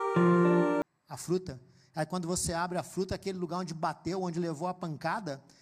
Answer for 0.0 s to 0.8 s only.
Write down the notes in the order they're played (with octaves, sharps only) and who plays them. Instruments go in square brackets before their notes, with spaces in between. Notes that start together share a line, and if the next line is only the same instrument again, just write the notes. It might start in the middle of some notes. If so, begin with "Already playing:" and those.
Already playing: [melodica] G4 A#4
[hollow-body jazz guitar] F3
D4